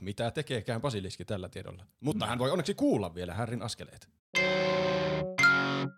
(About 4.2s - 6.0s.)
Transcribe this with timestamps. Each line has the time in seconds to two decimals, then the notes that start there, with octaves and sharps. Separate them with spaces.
4.36 D#2 F#3 C5 C7
5.39 C#3 F#3 F6 C7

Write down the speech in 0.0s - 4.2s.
Mitä tekeekään Basiliski tällä tiedolla? Mutta hän voi onneksi kuulla vielä Härrin askeleet.